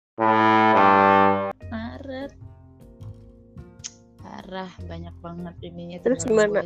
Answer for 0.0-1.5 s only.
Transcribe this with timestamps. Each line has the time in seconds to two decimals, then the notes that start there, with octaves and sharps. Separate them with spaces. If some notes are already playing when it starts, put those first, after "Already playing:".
0.19 A2
0.74 G2